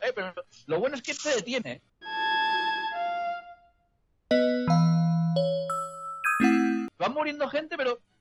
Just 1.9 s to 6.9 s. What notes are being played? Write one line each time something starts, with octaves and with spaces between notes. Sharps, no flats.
A5 G#6
F5
B3 B4 D#5
E3 F5
C#5
E6
D#6 E6 G6 G#6 D#7
A3 C4 E4 F#5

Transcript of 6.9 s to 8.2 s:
Van muriendo gente, pero